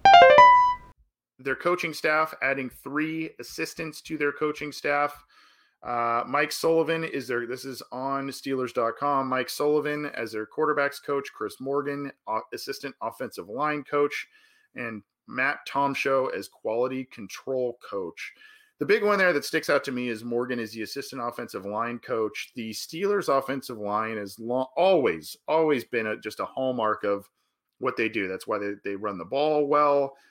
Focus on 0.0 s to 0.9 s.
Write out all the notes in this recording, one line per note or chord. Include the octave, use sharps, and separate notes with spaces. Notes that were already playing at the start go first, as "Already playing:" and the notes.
G5
F5
C5
D5
B5